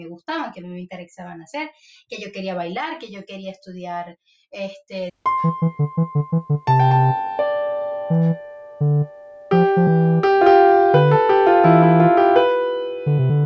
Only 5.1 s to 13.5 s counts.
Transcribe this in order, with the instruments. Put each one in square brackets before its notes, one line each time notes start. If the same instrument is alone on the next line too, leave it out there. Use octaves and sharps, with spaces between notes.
[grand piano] C6
[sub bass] E3
E3
D3
E3
D3
E3
D3
[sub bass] C3 [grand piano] A5
[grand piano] G5
A5
D5
[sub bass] E3
D3
[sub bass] F3 [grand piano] G4
[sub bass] F3
E3
[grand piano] G4
F4
G4
[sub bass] D3 [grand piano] B4
[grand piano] A4
G4
F4
[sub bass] E3 [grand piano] E4
[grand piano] E4
F4
G4
B4
[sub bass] D3
C3
D3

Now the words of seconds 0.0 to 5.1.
me gustaban, que a mí me interesaban hacer, que yo quería bailar, que yo quería estudiar este